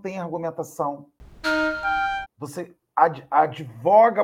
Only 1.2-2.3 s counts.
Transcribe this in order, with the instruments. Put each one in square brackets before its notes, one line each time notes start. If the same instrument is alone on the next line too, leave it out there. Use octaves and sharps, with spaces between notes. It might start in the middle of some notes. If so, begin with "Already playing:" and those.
[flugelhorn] D#4 [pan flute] F6
[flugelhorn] G5